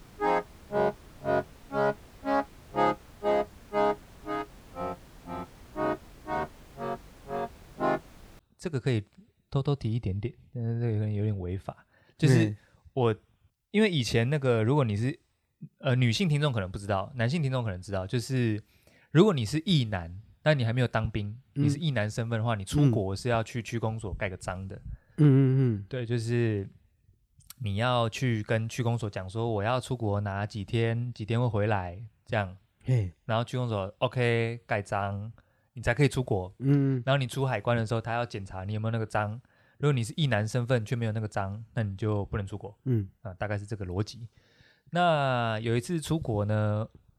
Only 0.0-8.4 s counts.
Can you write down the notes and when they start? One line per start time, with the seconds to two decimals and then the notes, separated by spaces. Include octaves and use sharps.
0.21 F3 C4 D#4 G#4
0.70 F#2 C#3 G#3
1.22 F#2 C#3 G#3
1.72 C#3 G#3 C#4
2.23 C#3 G#3 C#4
2.73 C#3 F3 G#3 D#4 G#4
3.23 C#3 F3 G#3 D#4 G#4
3.73 C#3 G#3 D#4 G#4
4.24 C#3 G#3 D#4 G#4
4.74 F#2 F3 C4
5.25 F#2 F3 C4
5.75 D#2 C#3 G#3 D#4 F#4
6.26 D#2 C#3 G#3 D#4 F#4
6.75 C#3 F#3 A#3
7.26 C#3 F#3 A#3
7.77 C3 D#3 G#3 C4 F4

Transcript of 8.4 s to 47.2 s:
这个可以偷偷提一点点，但是这个可能有点违法。就是我因为以前那个，如果你是呃女性听众可能不知道，男性听众可能知道，就是如果你是役男，但你还没有当兵，嗯、你是役男身份的话，你出国是要去区公所盖个章的。嗯嗯嗯，对，就是你要去跟区公所讲说我要出国哪几天，几天会回来这样。嘿，然后区公所 OK 盖章，你才可以出国。嗯，然后你出海关的时候，他要检查你有没有那个章。如果你是一男身份却没有那个章，那你就不能出国。嗯，啊，大概是这个逻辑。那有一次出国呢，